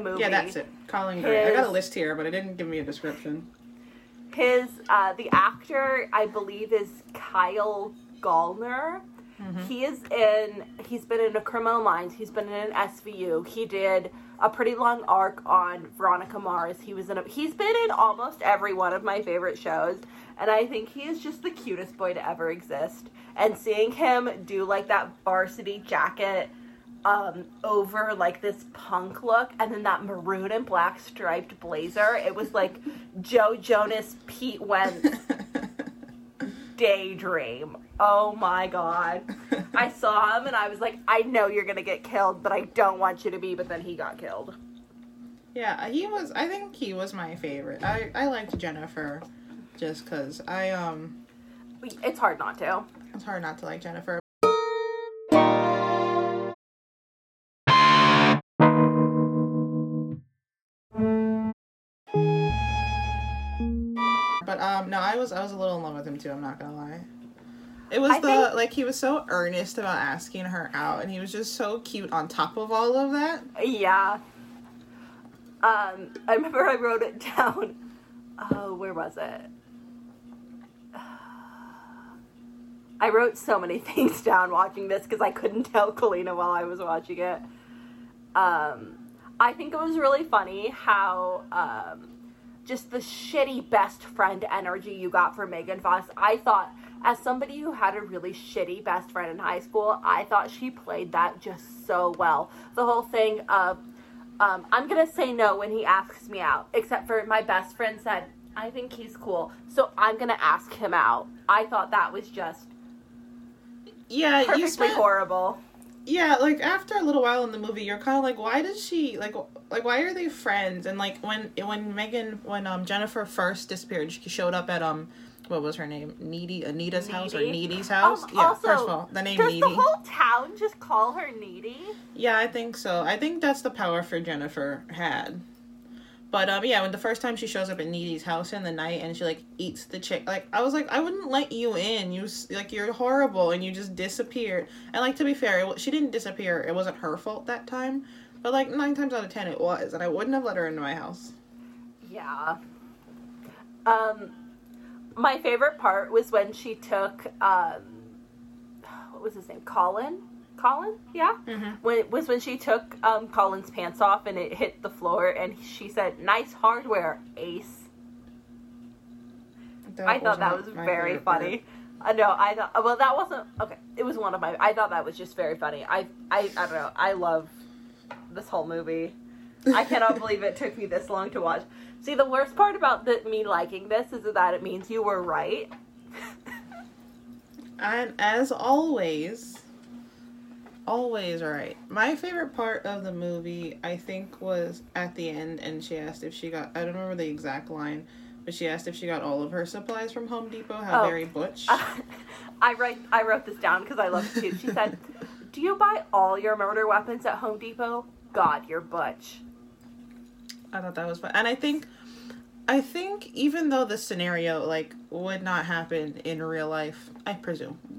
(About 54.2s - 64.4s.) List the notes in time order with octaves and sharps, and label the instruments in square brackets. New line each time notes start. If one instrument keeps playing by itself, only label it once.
[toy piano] A4 [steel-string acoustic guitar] A#4
[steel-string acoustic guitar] A#2 G3 [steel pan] D#4 C#6 [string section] F4
[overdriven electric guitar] D2 C6
[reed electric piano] D#3 A#3 D#4 B4 C6
[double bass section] A3
[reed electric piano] D#3 G#4 [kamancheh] G#5
[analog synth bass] C#2 [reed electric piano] A2
[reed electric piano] A#3
[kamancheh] B5 D6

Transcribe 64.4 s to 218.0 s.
but um no, I was I was a little in love with him too. I'm not gonna lie. It was I the think- like he was so earnest about asking her out, and he was just so cute on top of all of that. Yeah. Um, I remember I wrote it down. Oh, where was it? I wrote so many things down watching this because I couldn't tell Kalina while I was watching it. Um, I think it was really funny how um, just the shitty best friend energy you got from Megan Fox. I thought, as somebody who had a really shitty best friend in high school, I thought she played that just so well. The whole thing of, um, I'm gonna say no when he asks me out, except for my best friend said, I think he's cool, so I'm gonna ask him out. I thought that was just Yeah, you perfectly spent horrible. yeah like after a little while in the movie you're kind of like why does she like like why are they friends and like when when megan when um jennifer first disappeared she showed up at um what was her name? Needy anita's house or Needy. needy's house? Um, yeah also, first of all the name Does needy. the whole town just call her needy? yeah i think so. I think that's the power for jennifer had. But um yeah when the first time she shows up at needy's house in the night and she like eats the chick like i was like i wouldn't let you in. You s- like you're horrible and you just disappeared. And like to be fair it, she didn't disappear. It wasn't her fault that time. But like nine times out of ten it was and i wouldn't have let her into my house. Yeah. Um, my favorite part was when she took um, what was his name? Colin. Colin, yeah. Mhm. When it was when she took um, Colin's pants off and it hit the floor, and she said, "Nice hardware, Ace." I thought that was very favorite part. funny. Uh, no, I thought. Well, that wasn't okay. It was one of my. I thought that was just very funny. I, I, I don't know. I love this whole movie. I cannot believe it took me this long to watch. See, the worst part about the, me liking this is that it means you were right. And as always, always right. My favorite part of the movie, I think, was at the end, and she asked if she got. I don't remember the exact line, but she asked if she got all of her supplies from Home Depot. How Oh. very butch. I write. I wrote this down because I love it too. She said, "Do you buy all your murder weapons at Home Depot? God, you're butch." I thought that was fun, and I think, I think even though the scenario like would not happen in real life, I presume